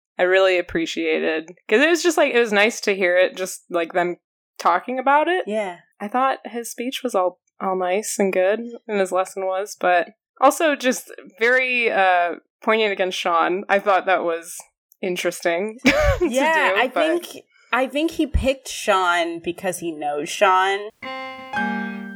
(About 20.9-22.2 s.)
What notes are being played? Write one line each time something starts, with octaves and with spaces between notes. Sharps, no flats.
C4
G3 A#3 G#5 G6